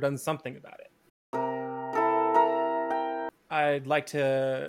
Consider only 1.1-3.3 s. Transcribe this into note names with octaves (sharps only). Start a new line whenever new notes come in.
C3 A#4
E4 A4 A#4
A#4 E5 A#5
G5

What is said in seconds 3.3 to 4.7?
I'd like to